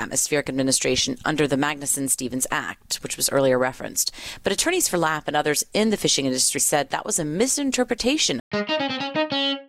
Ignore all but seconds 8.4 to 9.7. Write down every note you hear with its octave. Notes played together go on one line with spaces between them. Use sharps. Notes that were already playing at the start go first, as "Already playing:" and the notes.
G#3
D#4
C#4
C4
C#4
D#4
C#4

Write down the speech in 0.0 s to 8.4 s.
Atmospheric Administration under the Magnuson Stevens Act, which was earlier referenced. But attorneys for Lapp and others in the fishing industry said that was a misinterpretation